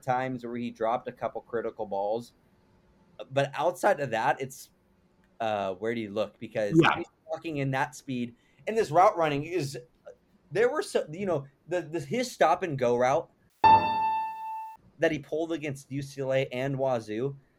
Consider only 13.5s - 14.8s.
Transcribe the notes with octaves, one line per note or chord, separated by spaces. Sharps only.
A5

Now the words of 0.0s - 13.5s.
times where he dropped a couple critical balls. But outside of that, it's uh, where do you look? Because Yeah. he's walking in that speed, and this route running is. There were so you know the, the his stop and go route